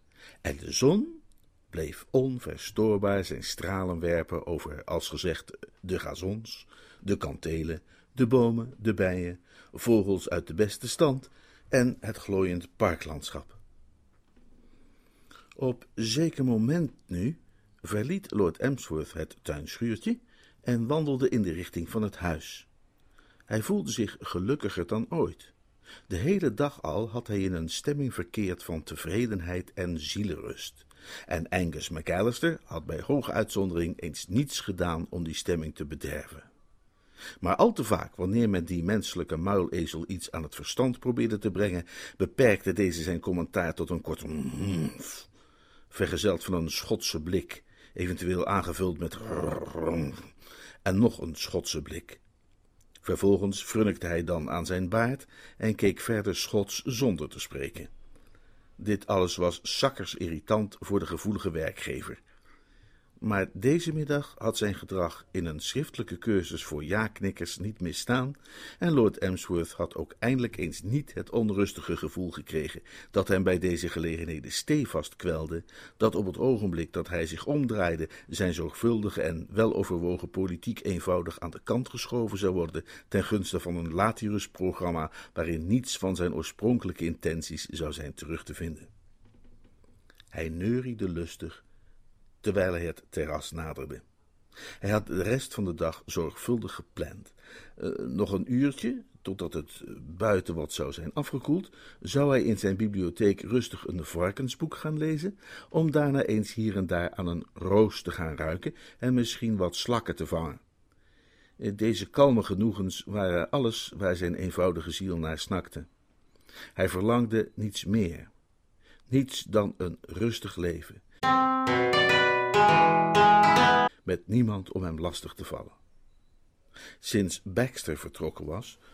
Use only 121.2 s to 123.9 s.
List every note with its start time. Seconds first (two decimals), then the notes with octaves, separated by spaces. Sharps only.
121.23 C4
121.67 B2
121.93 D5
122.09 B4
122.54 G#3
122.68 E3
123.15 G#3
123.43 E4
123.56 B3